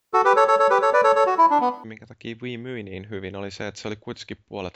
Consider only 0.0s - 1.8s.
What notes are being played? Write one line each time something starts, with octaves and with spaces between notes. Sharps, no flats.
F#4 A4
G4 B4
A4 C#5
A4 C#5
A4 C#5
G4 B4
A4 C#5
B4 D5
A4 C#5
A4 C#5
F#4
E4
D4
B3